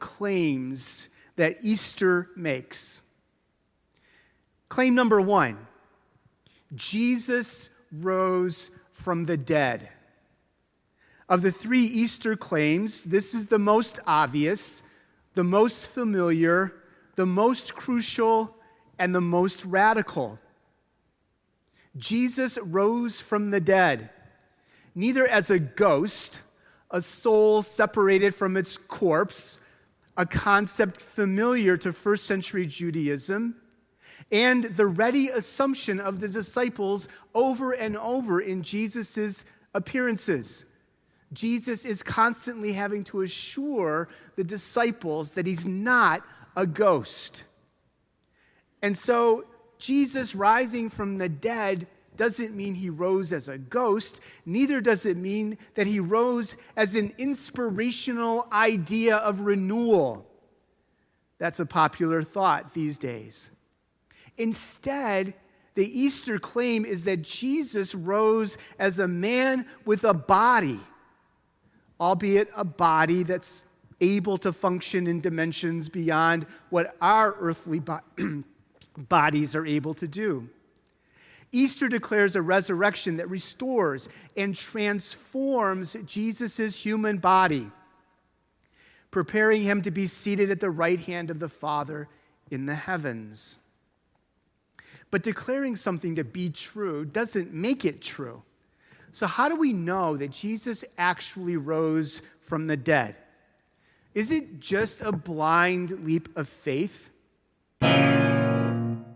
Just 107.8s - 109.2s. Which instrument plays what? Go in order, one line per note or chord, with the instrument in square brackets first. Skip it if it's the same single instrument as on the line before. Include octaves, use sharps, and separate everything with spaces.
[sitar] F#2 E3 F3 [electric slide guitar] A#2 D#5 F5 [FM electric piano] C#3 C#4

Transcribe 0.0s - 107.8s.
claims that Easter makes. Claim number one Jesus rose from the dead. Of the three Easter claims, this is the most obvious, the most familiar, the most crucial, and the most radical. Jesus rose from the dead, neither as a ghost, a soul separated from its corpse, a concept familiar to first century Judaism and the ready assumption of the disciples over and over in Jesus' appearances. Jesus is constantly having to assure the disciples that he's not a ghost. And so, Jesus rising from the dead doesn't mean he rose as a ghost, neither does it mean that he rose as an inspirational idea of renewal. That's a popular thought these days. Instead, the Easter claim is that Jesus rose as a man with a body, albeit a body that's able to function in dimensions beyond what our earthly bo- bodies are able to do. Easter declares a resurrection that restores and transforms Jesus' human body, preparing him to be seated at the right hand of the Father in the heavens. But declaring something to be true doesn't make it true. So, how do we know that Jesus actually rose from the dead? Is it just a blind leap of faith?